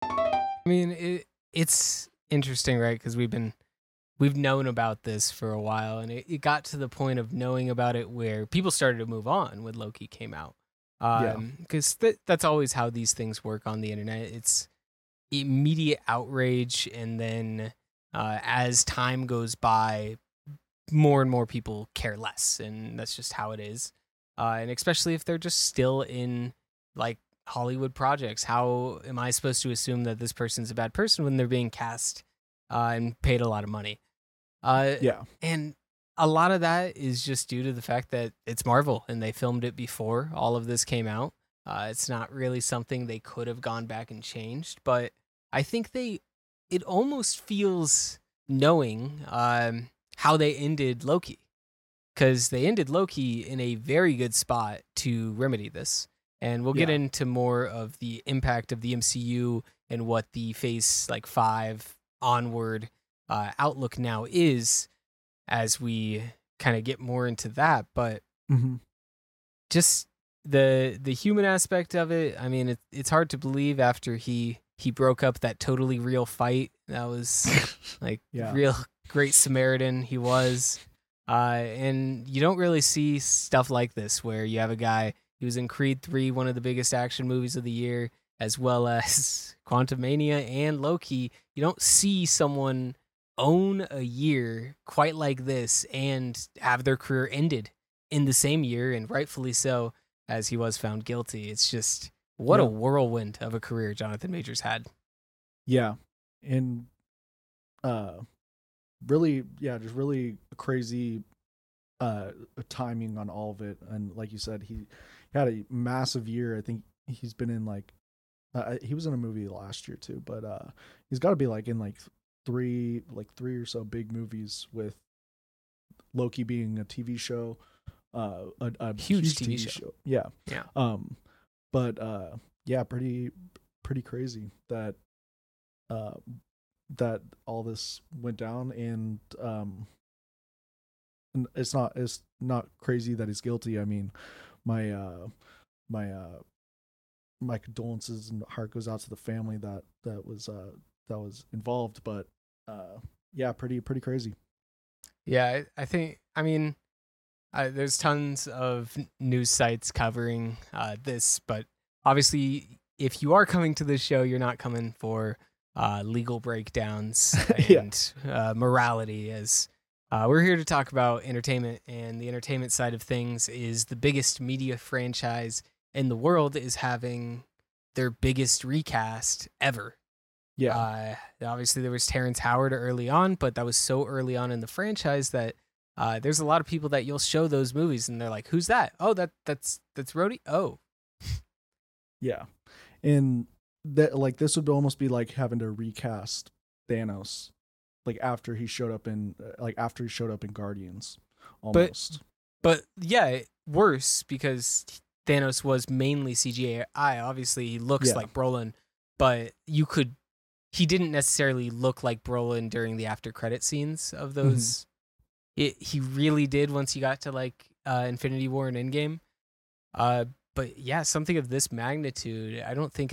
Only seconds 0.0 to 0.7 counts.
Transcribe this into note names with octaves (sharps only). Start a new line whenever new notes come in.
A5
C#6
E5
D#5
G5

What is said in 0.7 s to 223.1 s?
mean, it, it's interesting, right? Because we've been we've known about this for a while, and it, it got to the point of knowing about it where people started to move on when Loki came out. Yeah. Because th- that's always how these things work on the internet. It's immediate outrage, and then uh, as time goes by, more and more people care less, and that's just how it is. Uh, and especially if they're just still in like Hollywood projects. How am I supposed to assume that this person's a bad person when they're being cast uh, and paid a lot of money? Uh, Yeah. and a lot of that is just due to the fact that it's Marvel and they filmed it before all of this came out. Uh, it's not really something they could have gone back and changed, but I think they, it almost feels knowing um, how they ended Loki. Because they ended Loki in a very good spot to remedy this. And we'll get Yeah. into more of the impact of the MCU and what the phase like five onward uh, outlook now is as we kind of get more into that. But Mm-hmm. just the the human aspect of it, I mean, it, it's hard to believe after he he broke up that totally real fight. That was like Yeah. real great Samaritan he was. Uh, and you don't really see stuff like this where you have a guy he was in Creed 3, one of the biggest action movies of the year, as well as Quantumania and Loki. You don't see someone own a year quite like this and have their career ended in the same year, and rightfully so, as he was found guilty. It's just what a whirlwind of a career Jonathan Majors had. Yeah. And uh really yeah, just really crazy uh timing on all of it and like you said he had a massive year. I think he's been in like uh, he was in a movie last year too, but uh he's got to be like in like three like three or so big movies with Loki being a TV show uh a, a Huge TV show. Yeah. Yeah. Um but uh yeah, pretty pretty crazy that uh that all this went down and um it's not it's not crazy that he's guilty. I mean, my uh my uh my condolences and heart goes out to the family that that was uh that was involved, but uh yeah, pretty pretty crazy. Yeah, I, I think. I mean, uh, there's tons of news sites covering uh, this, but obviously, if you are coming to this show, you're not coming for uh, legal breakdowns Yeah. and uh, morality. As uh, we're here to talk about entertainment, and the entertainment side of things is the biggest media franchise in the world is having their biggest recast ever. Yeah. Uh, obviously, there was Terrence Howard early on, but that was so early on in the franchise that uh, there's a lot of people that you'll show those movies and they're like, "Who's that? Oh, that that's that's Rhodey. Oh, Yeah, and that like this would almost be like having to recast Thanos, like after he showed up in uh, like after he showed up in Guardians, almost. But yeah, worse because Thanos was mainly CGI. Obviously, he looks Yeah. like Brolin, but you could. He didn't necessarily look like Brolin during the after credit scenes of Mm-hmm. those. It he really did once he got to like uh, Infinity War and Endgame. Uh, but yeah, something of this magnitude, I don't think